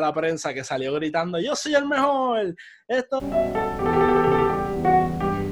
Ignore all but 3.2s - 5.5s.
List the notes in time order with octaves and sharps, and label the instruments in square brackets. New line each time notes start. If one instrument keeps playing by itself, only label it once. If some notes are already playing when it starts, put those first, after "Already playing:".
Already playing: [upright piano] B2 G3 C#4
[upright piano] B2 [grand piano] E5
[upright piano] F#4 [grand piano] A4
[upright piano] E2 [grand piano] G4
[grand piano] A4
G4
[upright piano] E2 [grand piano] A4
[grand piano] G4
A4
[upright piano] C#3 [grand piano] G4
[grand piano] A4
G4
[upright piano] G3 [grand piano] G4
[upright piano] E2
[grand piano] F#4
[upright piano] E2
[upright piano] G2 [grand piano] G4